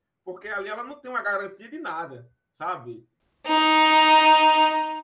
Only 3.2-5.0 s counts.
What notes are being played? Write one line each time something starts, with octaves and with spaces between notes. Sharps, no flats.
D#4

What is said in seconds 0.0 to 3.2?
Porque ali ela não tem uma garantia de nada, sabe?